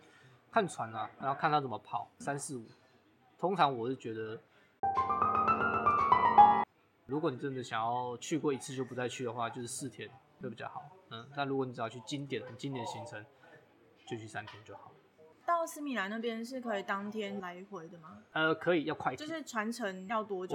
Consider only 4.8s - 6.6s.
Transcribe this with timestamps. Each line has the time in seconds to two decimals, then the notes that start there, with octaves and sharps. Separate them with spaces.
4.83 G5
4.97 C6
5.09 D6
5.22 D#6
5.35 D#6
5.48 E6
5.60 F6
5.74 E6
5.86 D6
5.99 C#6
6.12 B5
6.25 A#5
6.38 G#5